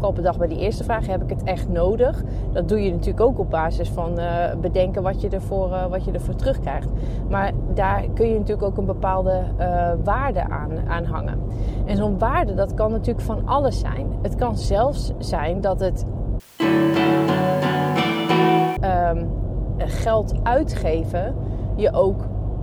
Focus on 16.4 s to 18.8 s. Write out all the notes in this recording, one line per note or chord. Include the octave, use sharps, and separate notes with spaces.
F#2 D3 A3 E4
F#2 D3 A3 E4
F#2 D3 B3
F#2 D3 B3
E3 A3 F#4 D5
E3 A3 F#4 D5